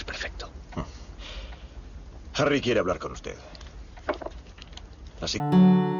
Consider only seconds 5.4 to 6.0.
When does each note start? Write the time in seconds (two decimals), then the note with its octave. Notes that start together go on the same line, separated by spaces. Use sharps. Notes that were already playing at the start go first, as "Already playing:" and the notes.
Already playing: D3
5.52 F#3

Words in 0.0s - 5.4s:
es perfecto. Harry quiere hablar con usted. Así